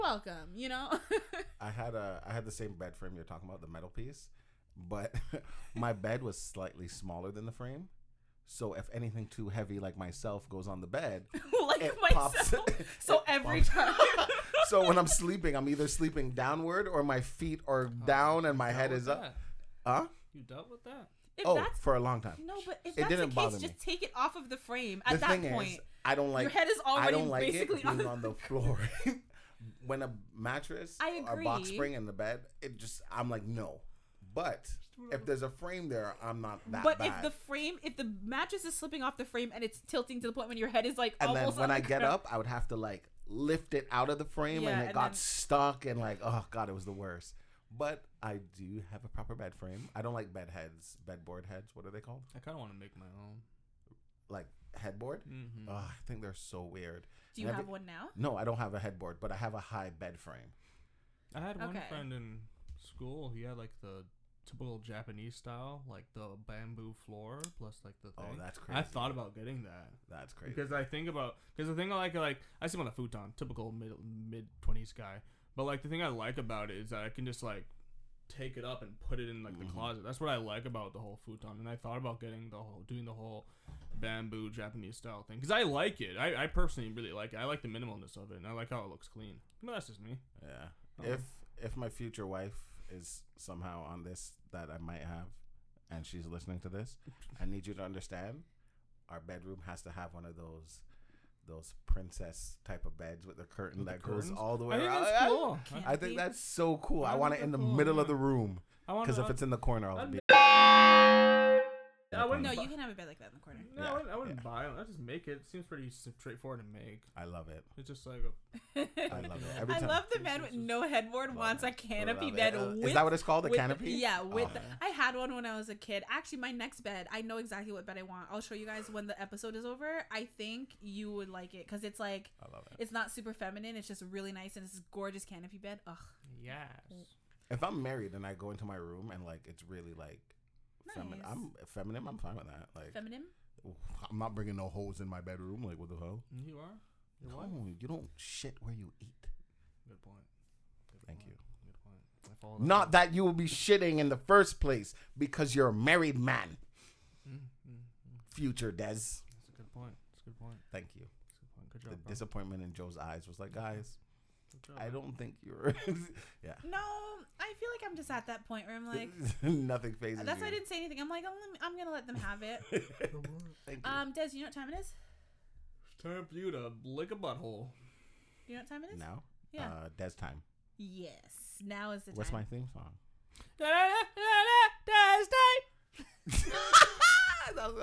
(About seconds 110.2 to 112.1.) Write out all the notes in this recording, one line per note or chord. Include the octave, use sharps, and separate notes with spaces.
C5 G#5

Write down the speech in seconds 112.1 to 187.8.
I wouldn't. corner. No, you can have a bed like that in the corner. No, Yeah, I wouldn't, I wouldn't yeah. buy it. I just make it. It seems pretty straightforward to make. I love it. It's just like a I love it. Every I time. love the man with no headboard wants a canopy bed Uh, with. Is that what it's called? A with- canopy? Yeah, with Oh. the, I had one when I was a kid. Actually, my next bed, I know exactly what bed I want. I'll show you guys when the episode is over. I think you would like it because it's like I love it. it's not super feminine. It's just really nice and it's this gorgeous canopy bed. Ugh, yes. If I'm married and I go into my room and like it's really like feminine, I'm feminine. I'm fine with that. Like feminine. I'm not bringing no holes in my bedroom. Like what the hell? You are. Your wife. No, you don't shit where you eat. Good point. Good Thank point. you. Good point. I follow that. Not that you will be shitting in the first place because you're a married man. Mm, mm, mm. Future Des. That's a good point. That's a good point. Thank you. That's a good point. Good The bro. disappointment in Joe's eyes was like, guys, job, I don't think you're. yeah. No, I feel like I'm just at that point where I'm like, Nothing phases that's you. why I didn't say anything. I'm like, I'm, I'm gonna let them have it. Thank you. Um, Des, you know what time it is? It's time for you to lick a butthole. You know what time it is? now, Yeah. uh, Des time. Yes, now is the time. What's my theme song? I'll,